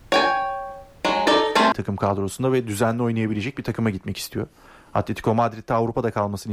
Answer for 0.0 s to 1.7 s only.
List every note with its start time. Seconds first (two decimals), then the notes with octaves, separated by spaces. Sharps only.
0.12 C#5 G5 G#5
1.05 F#3 G#3
1.27 D#4 A4 D5
1.55 A3 C4 C#4 C5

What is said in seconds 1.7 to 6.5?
takım kadrosunda ve düzenli oynayabilecek bir takıma gitmek istiyor. Atletico Madrid'de Avrupa'da kalmasını